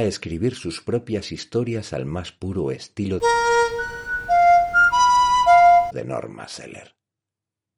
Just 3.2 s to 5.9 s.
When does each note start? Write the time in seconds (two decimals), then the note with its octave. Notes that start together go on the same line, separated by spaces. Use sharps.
3.21 A#4
3.78 F#6
4.28 F5
4.74 F6
4.91 B5
5.46 F5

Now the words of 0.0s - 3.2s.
a escribir sus propias historias al más puro estilo